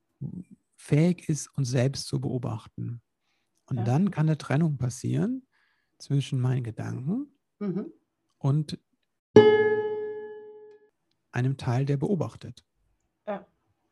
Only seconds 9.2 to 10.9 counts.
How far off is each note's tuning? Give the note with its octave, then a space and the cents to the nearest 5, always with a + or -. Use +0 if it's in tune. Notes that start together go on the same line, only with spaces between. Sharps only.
G#4 +40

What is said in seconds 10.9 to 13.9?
einem Teil, der beobachtet.